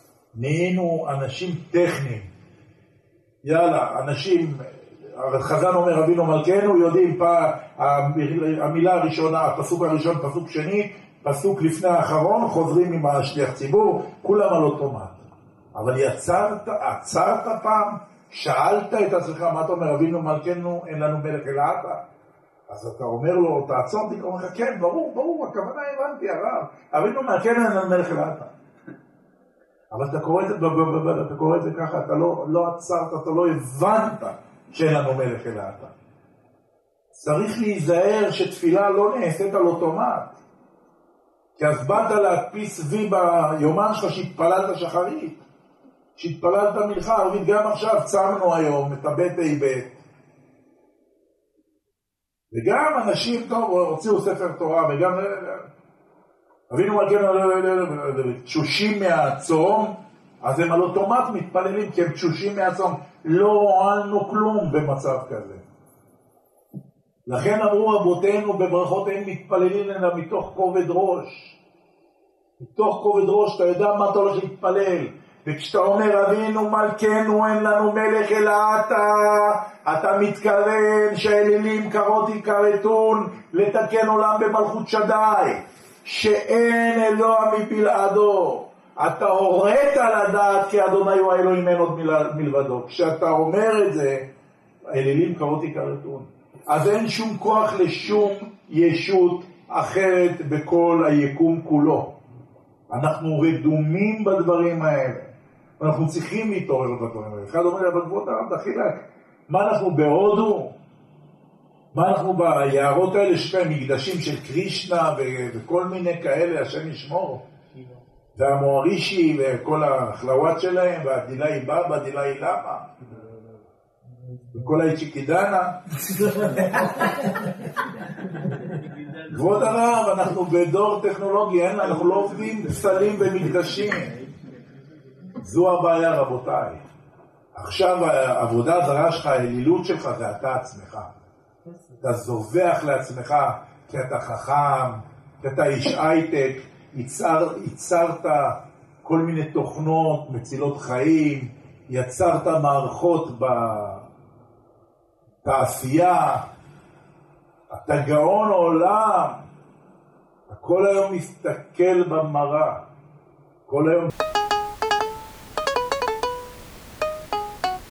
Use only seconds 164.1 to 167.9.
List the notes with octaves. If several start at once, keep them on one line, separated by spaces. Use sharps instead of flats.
D#5
G#4
G#4
A4
G#4
A4
D#5
C#5
B4
C#5
B4
A4
B4
D#5
G#4
F#4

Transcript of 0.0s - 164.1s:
נהיינו אנשים טכניים. יאללה, אנשים, חזן אומר אבינו מלכנו, יודעים פעם, המילה הראשונה, הפסוק הראשון, פסוק שני, פסוק לפני האחרון, חוזרים עם השליח ציבור, כולם על אוטומט. אבל יצרת, עצרת פעם? שאלת את עצמך, מה אתה אומר, אבינו מלכנו, אין לנו מלך אלא אתה? אז אתה אומר לו, תעצור אומר לך, כן, ברור, ברור, הכוונה הבנתי, הרב, אבינו מלכנו, אין לנו מלך אלא אתה. אבל אתה קורא את זה, אתה קורא את זה ככה, אתה לא, לא עצרת, אתה לא הבנת שאין לנו מלך אלא אתה. צריך להיזהר שתפילה לא נעשית על אוטומט. כי אז באת להדפיס וי ביומן שלך שהתפללת שחרית. שהתפללת מנחה ערבית, גם עכשיו צמנו היום את הבית ה' וגם אנשים, טוב, הוציאו ספר תורה, וגם אבינו מלכנו תשושים מהצום, אז הם על אוטומט מתפללים, כי הם תשושים מהצום. לא הועלנו כלום במצב כזה. לכן אמרו רבותינו בברכות אין מתפללים אלא מתוך כובד ראש. מתוך כובד ראש, אתה יודע מה אתה הולך להתפלל. וכשאתה אומר אבינו מלכנו אין לנו מלך אלא אתה, אתה מתכוון שהאלילים קרות יכרתון לתקן עולם במלכות שדי, שאין אלוה מבלעדו. אתה הורית לדעת כי אדוני הוא האלוהים אין עוד מלבדו. כשאתה אומר את זה, האלילים קרות יכרתון. אז אין שום כוח לשום ישות אחרת בכל היקום כולו. אנחנו רדומים בדברים האלה. אנחנו צריכים להתעורר בדברים האלה. אחד אומר, אבל כבוד הרב דחילק, מה אנחנו בהודו? מה אנחנו ביערות האלה שיש להם מקדשים של קרישנה וכל מיני כאלה, השם ישמור? והמוארישי וכל החלוואט שלהם, והדילאי בבא, דילאי למה? וכל האיצ'יקידנה. כבוד הרב, אנחנו בדור טכנולוגי, אנחנו לא עובדים פסלים במקדשים. זו הבעיה רבותיי. עכשיו העבודה הזרה שלך, האלילות שלך זה אתה עצמך. אתה זובח לעצמך כי אתה חכם, כי אתה איש הייטק, ייצר, ייצרת כל מיני תוכנות מצילות חיים, יצרת מערכות בתעשייה, אתה גאון עולם, אתה כל היום מסתכל במראה. כל היום